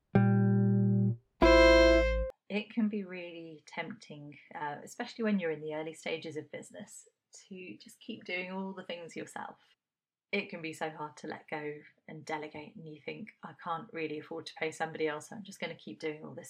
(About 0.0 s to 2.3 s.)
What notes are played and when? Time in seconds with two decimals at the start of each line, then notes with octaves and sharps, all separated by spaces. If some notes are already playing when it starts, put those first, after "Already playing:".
0.15 A#2 G3
1.42 A1 E4 F4 C5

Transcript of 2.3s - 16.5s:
it can be really tempting, uh, especially when you're in the early stages of business, to just keep doing all the things yourself. It can be so hard to let go and delegate, and you think, I can't really afford to pay somebody else, so I'm just going to keep doing all this